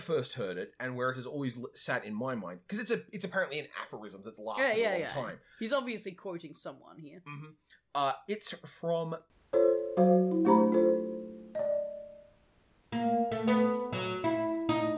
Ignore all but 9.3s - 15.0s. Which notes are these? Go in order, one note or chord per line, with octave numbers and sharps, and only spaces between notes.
F4 A4 C5 C#5
F#3 F#4 C5 F5
E4
A3 D4 G4 C5 A#5 B5
F4 A4 C5
D5 D#5
A#3
A3
B3
F#3
E4
D#4